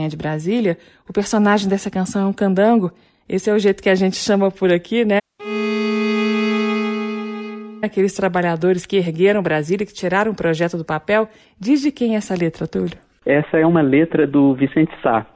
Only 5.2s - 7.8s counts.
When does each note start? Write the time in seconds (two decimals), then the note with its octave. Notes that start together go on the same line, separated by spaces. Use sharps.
5.44 A3 G#4